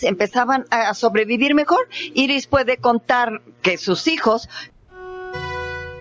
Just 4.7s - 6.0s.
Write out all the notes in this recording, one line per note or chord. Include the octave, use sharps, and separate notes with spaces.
F#4
E2 C#3 B4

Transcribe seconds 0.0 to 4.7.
empezaban a sobrevivir mejor. Iris puede contar que sus hijos